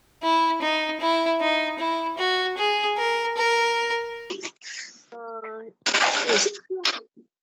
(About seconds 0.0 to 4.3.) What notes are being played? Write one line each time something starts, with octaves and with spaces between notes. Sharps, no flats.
E4
D#4
E4
D#4
E4
F#4
G#4
A#4
A#4